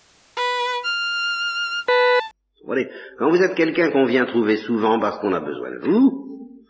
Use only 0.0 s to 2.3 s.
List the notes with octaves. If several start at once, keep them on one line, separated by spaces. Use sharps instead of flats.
B4
F6
B4 A5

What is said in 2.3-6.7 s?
Quand vous êtes quelqu'un qu'on vient trouver souvent parce qu'on a besoin de vous,